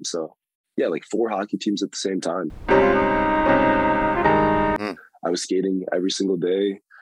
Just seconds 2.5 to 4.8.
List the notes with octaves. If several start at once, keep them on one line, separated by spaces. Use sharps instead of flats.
C#2 C3 G3 C#4 D#4
F4
D#4
C#2 C3 G3 C#4
F4
G2 D#3 G#3 D#4